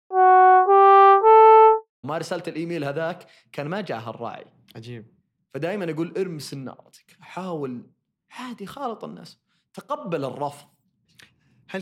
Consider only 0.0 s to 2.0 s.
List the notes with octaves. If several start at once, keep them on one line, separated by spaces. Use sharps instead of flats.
F#4
G4
A4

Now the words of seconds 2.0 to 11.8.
ما رسلت الإيميل هذاك كان ما جاء هالراعي عجيب. فدائما أقول ارمي سنارتك حاول. عادي خالط الناس. تقبل الرفض. هل